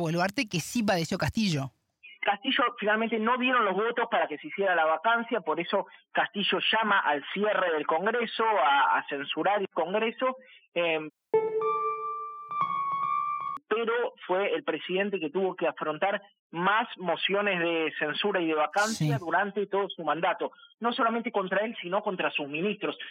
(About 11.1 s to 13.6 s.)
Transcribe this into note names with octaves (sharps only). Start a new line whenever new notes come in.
A4
D6
D6
C#6
C#6
D6
C#6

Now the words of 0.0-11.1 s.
a Boluarte, que sí padeció Castillo. Castillo finalmente no dieron los votos para que se hiciera la vacancia, por eso Castillo llama al cierre del Congreso, a, censurar el Congreso, eh,